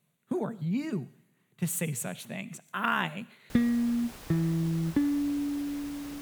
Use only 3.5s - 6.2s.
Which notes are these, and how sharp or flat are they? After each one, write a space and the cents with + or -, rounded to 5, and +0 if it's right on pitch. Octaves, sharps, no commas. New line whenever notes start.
A#3 +30
E3 -5
D4 -40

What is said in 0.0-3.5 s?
Who are you to say such things? I